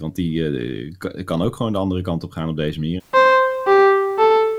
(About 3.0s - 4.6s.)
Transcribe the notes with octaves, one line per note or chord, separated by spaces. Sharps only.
C5
G4
A4